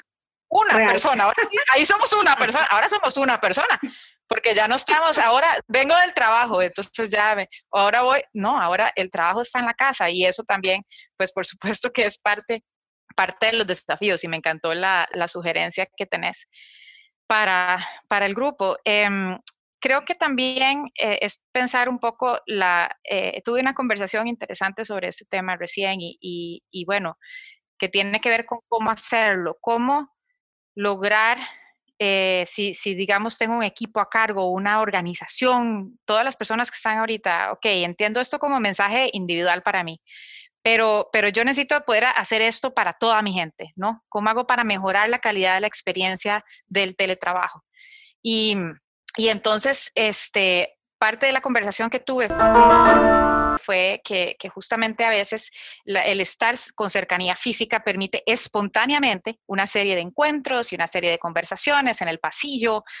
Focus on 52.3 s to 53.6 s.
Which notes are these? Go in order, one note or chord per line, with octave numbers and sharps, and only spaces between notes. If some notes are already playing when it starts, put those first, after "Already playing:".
Already playing: E4 C5
A3 A4
A#3 A#4
E4 E5
A3 D4 F4 A4 A5